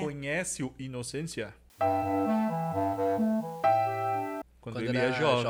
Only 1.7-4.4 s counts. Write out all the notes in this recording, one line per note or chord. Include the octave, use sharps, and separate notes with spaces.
G2 E5 G5
G2
A3
E3
G2
G2
A3
E3
A2 E5 G5
G4
D4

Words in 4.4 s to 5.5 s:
quando, Quando ele é jovem.